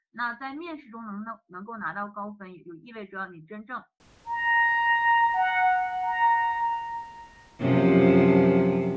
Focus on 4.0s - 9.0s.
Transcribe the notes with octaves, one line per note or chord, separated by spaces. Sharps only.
A#5
F#5
A#5
F#2 C3 F3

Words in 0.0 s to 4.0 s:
那在面试中能能能够拿到高分，也就意味着你真正